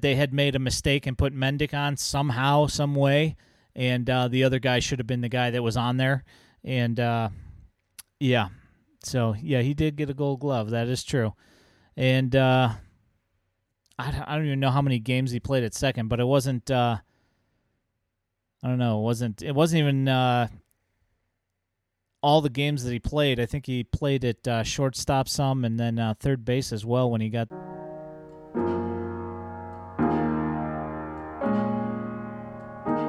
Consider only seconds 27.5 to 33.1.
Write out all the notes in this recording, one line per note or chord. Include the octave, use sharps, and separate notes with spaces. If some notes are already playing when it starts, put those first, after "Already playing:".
Already playing: D#3 F#3
F#2 F3 A#3
D#2 D#3 A#3 F4 G#4
A#2 G#3 C#4
D#3 A#3 D#4 G#4